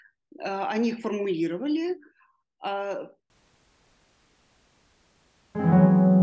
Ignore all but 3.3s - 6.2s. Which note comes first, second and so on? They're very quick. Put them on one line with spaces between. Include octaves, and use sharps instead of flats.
G#3 C4 E3 B3 F#3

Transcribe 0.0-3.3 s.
Э, они их формулировали, а,